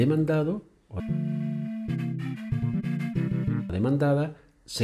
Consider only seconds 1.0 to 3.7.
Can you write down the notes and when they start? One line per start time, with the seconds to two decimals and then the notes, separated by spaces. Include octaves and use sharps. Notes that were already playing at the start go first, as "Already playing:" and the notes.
Already playing: A3
1.09 D3 F3
1.88 C3 E3 A#3
1.99 A#3
2.21 C4
2.36 A3
2.51 A#2 D3 A#3
2.62 A#2 D3
2.73 E3 G3
2.83 D3 F3 A#3
2.99 A#3
3.15 C3 E3 G3
3.31 C3 E3
3.47 A#2 D3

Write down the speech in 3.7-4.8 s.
demandada se